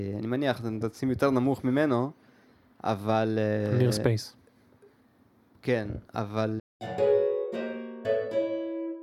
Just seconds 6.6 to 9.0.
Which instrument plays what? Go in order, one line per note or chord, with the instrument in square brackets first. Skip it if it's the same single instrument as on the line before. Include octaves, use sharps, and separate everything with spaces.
[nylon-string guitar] F#2 C#3 E3 D5 F5 F#5
F#4 G#4 A#4 B4 C#5 G#5
A#3 F#4 G4 A#4 C5 D#5
B3 A4 B4 C#5 D5 E5
E4 C#5 D#5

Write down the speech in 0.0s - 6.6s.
אני מניח, זה נתצים יותר נמוך ממנו, אבל... אה, ניר ספייס. כן, אבל...